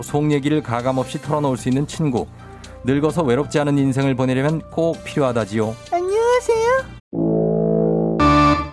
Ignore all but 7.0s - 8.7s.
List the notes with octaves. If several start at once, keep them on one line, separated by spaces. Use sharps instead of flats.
A1
D2 D4